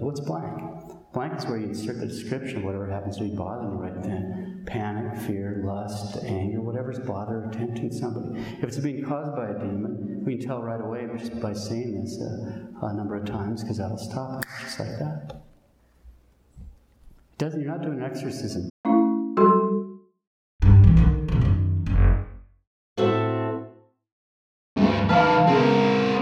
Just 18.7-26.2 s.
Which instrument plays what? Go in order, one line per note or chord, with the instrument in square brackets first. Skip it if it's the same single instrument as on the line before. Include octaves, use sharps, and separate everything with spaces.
[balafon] A3 C#4 E4
F#3 G3 F#4 A4 C6
[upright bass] G2
A2 E3
D3 D#3
A#2 C#3
F#2 D#3
F#1
[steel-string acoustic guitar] A2 C4 F#4 A4 E5
[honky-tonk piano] D2 [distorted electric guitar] G2
[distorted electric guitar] D#3 B4 [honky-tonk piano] F5 A5 F6
[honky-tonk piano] C#3 B3 [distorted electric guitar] C4 A#4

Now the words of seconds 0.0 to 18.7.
What's blank? Blank is where you insert the description of whatever happens to be bothering you right then. Panic, fear, lust, anger, whatever's bothering or tempting somebody. If it's being caused by a demon, we can tell right away just by saying this a, a number of times because that'll stop it, just like that. Doesn't, you're not doing an exorcism.